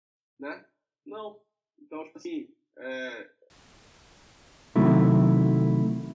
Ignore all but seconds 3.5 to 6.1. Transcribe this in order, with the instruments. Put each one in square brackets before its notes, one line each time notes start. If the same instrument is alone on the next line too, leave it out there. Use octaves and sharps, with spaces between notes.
[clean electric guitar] C3 D#3 F#3 A3 E4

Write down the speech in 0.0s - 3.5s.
Né? Não. Então, tipo assim, é,